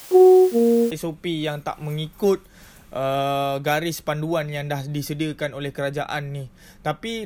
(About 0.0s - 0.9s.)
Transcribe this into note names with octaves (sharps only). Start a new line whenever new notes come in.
F#4
A#3